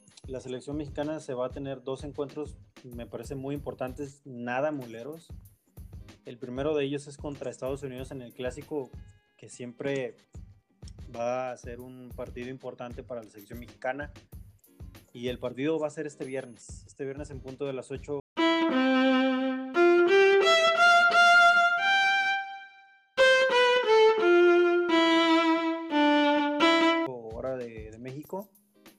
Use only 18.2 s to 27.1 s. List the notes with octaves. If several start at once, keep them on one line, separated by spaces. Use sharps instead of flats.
E4
C4
F4
G4
E5
F5
F5
G5
C5
B4
A4
F4
E4
D4
E4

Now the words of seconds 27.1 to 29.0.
horas de, México.